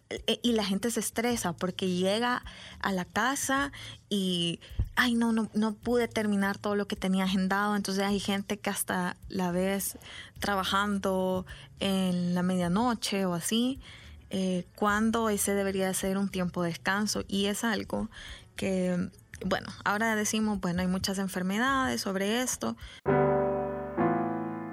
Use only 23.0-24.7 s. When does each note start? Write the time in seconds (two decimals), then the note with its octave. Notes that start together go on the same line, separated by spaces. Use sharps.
23.06 D2 D3 G3 B3
23.97 A2 E3 B3 F4